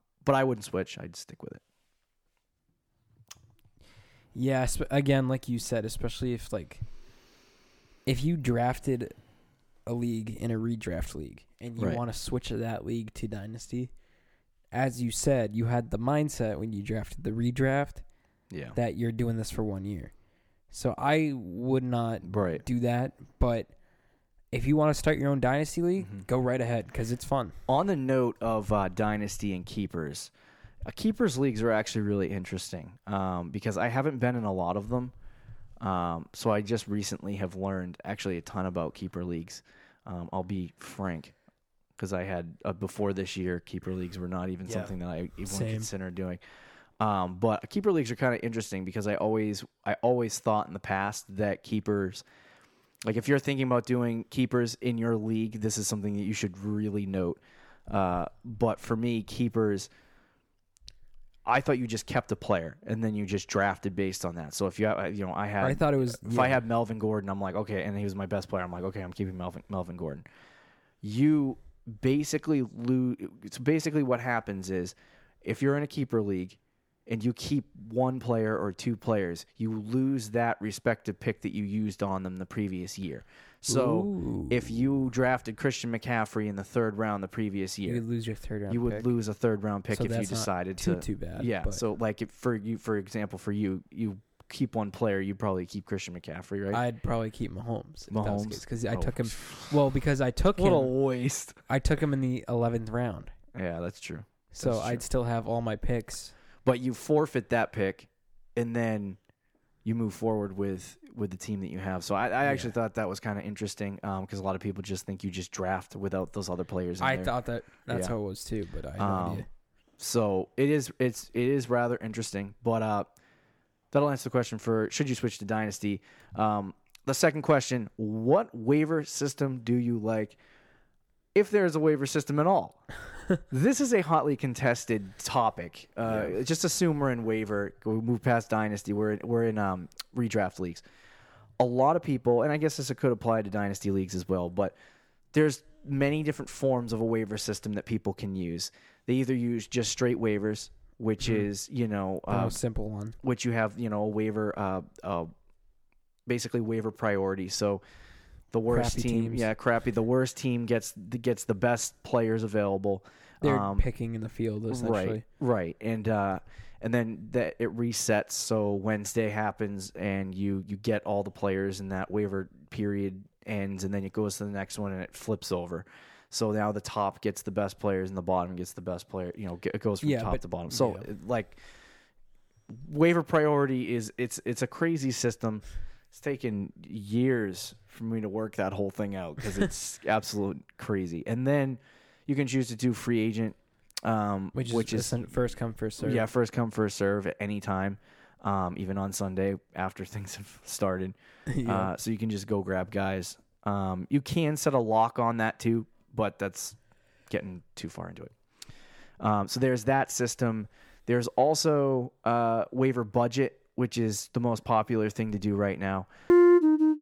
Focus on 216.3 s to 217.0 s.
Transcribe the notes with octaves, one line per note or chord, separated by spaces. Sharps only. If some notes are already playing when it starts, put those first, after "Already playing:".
Already playing: F4
D#4
D#4